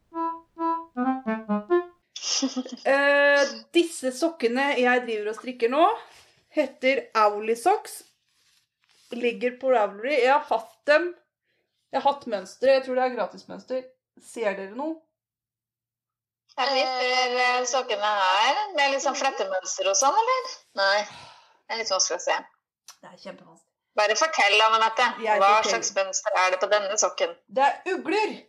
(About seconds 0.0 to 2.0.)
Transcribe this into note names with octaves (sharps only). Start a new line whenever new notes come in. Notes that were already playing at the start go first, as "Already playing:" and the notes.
E4
E4
B3
C4
A3
G#3
F4